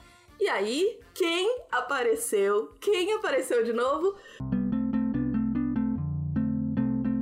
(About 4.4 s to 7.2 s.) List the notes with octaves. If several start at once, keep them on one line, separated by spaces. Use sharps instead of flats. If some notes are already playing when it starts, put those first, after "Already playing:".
Already playing: C2 C3
G3 B3
A3 C4
A3 C4
C2 C3 B3 D4
A3 C4
B3 D4
A3 C4
F2 D3
A3 C4
C2 C3 A3 C4
A3 C4